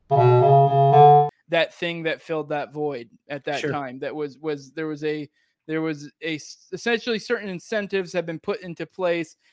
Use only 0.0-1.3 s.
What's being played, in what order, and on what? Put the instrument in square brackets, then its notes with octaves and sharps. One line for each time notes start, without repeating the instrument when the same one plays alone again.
[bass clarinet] C#3
B2
C#3
C#3
D3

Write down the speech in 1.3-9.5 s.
that thing that filled that void at that sure. time that was was there was a there was a essentially certain incentives have been put into place